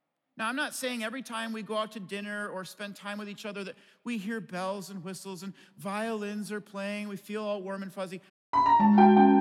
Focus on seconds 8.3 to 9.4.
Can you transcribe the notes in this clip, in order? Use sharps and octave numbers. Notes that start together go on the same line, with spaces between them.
B5
A#5
G#3 A5
F#4 G5
C#4 G5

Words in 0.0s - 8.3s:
Now, I'm not saying every time we go out to dinner or spend time with each other that we hear bells and whistles and violins are playing, we feel all warm and fuzzy.